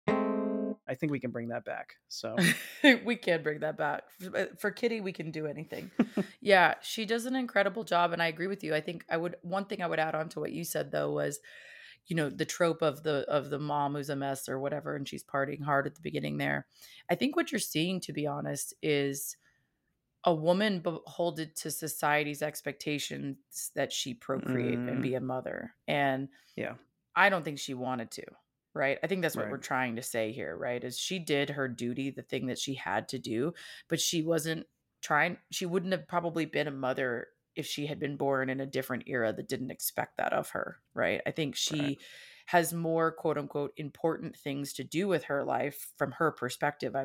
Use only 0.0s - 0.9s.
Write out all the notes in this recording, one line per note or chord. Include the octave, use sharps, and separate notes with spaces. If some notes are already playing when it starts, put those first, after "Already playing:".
G#3 A3 C4